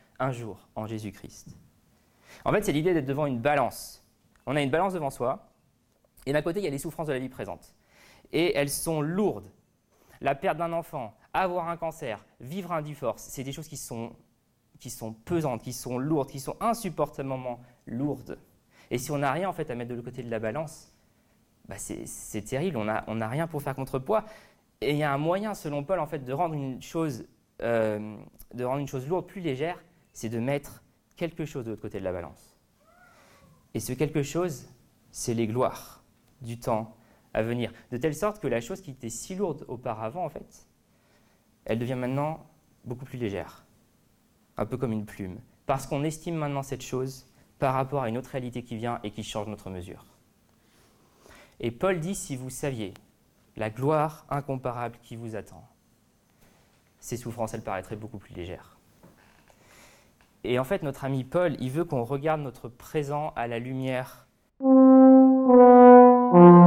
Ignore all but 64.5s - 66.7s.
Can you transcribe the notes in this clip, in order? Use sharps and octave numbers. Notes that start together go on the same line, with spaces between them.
C4
B3
F3